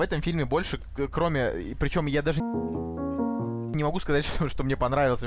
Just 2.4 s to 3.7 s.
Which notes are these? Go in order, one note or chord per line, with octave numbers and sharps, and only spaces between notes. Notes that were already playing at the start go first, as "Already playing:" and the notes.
Already playing: A#3
E2
E2
C#4
A#3
A#2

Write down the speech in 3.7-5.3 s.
не могу сказать, что, что мне понравился